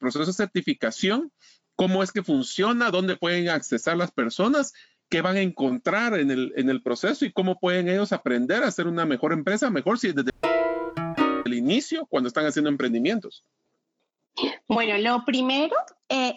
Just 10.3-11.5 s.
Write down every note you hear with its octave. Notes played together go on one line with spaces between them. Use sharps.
E4 F4 A#4 B4 E5
E3
C#4 D#4 F#4 A#4 D5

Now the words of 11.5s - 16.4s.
el inicio, cuando están haciendo emprendimientos. Bueno, lo primero eh,